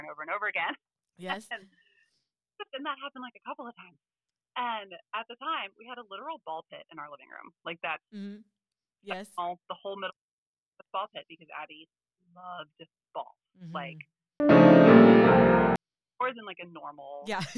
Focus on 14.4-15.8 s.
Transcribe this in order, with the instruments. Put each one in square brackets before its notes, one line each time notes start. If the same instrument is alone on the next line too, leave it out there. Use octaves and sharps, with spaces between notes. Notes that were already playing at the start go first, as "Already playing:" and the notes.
Already playing: [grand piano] D4
[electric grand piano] C#3 F3 A3 [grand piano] D#4
[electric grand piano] A#2 G3 A#3 [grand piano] A4
[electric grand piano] C2 C3 F3 [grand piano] A#4